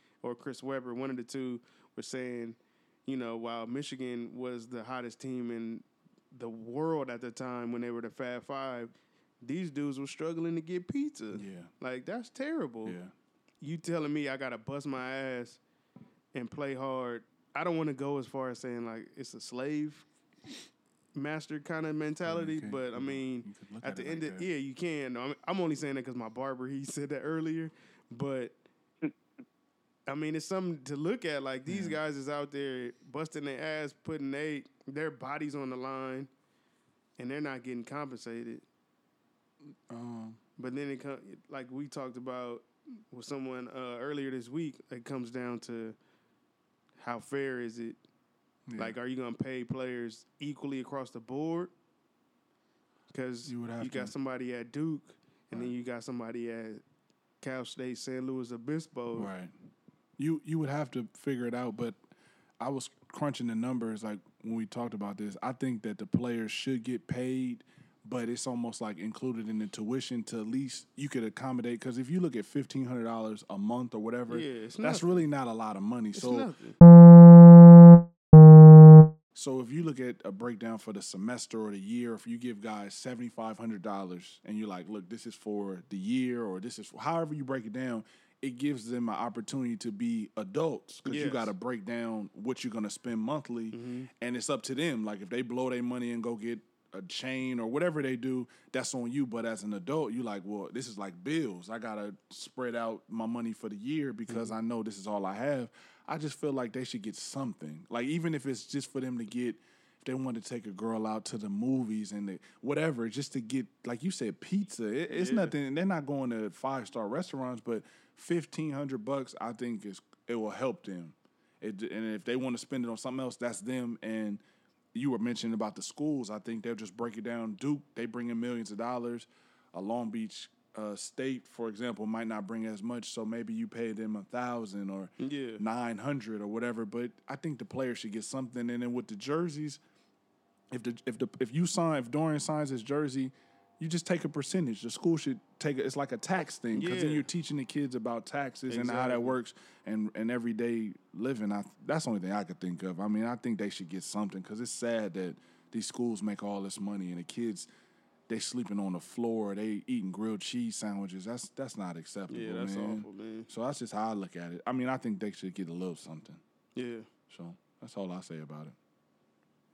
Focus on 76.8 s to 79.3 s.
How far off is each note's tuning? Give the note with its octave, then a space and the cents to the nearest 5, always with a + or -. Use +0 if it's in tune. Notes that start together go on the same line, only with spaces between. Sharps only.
F3 -40
D#3 +10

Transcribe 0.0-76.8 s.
or Chris Webber, one of the two was saying, you know, while Michigan was the hottest team in the world at the time when they were the Fab Five, these dudes were struggling to get pizza. Yeah. Like that's terrible. Yeah. You telling me I gotta bust my ass and play hard. I don't want to go as far as saying like it's a slave master kind of mentality, Okay. but I mean, You could look at at the end like of that. yeah, you can. I'm, I'm only saying that because my barber he said that earlier, but I mean it's something to look at. Like these Yeah. guys is out there busting their ass, putting they their bodies on the line, and they're not getting compensated. Um, But then it come like we talked about with someone uh, earlier this week. It comes down to how fair is it? yeah. Like, are you gonna pay players equally across the board? Because You you, would have got to. somebody at Duke, and then you got somebody at Cal State San Luis Obispo. Right. You you would have to figure it out, but I was crunching the numbers like when we talked about this. I think that the players should get paid, but it's almost like included in the tuition to at least you could accommodate. Because if you look at fifteen hundred dollars a month or whatever, Yeah, it's that's nothing. really not a lot of money. so nothing.